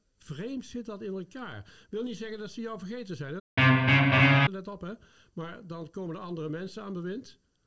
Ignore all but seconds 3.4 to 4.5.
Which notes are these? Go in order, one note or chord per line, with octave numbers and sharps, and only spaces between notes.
C3
C#3
C3
C#3